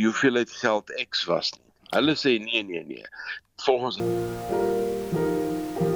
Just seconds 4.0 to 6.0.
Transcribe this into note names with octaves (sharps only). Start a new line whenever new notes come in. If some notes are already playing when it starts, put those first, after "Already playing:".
Already playing: A#2 F3 A#3 F4
G3 A#3 F4 A#4
F3 D#4 G4 A#4
F3 A#3 G4